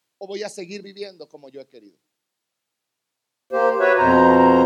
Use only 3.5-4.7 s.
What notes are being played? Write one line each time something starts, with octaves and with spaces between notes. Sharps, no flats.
A#3 G4 C5
F#4 B4 C#5 E5
F2 B2 C5 A#5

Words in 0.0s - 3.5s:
o voy a seguir viviendo como yo he querido.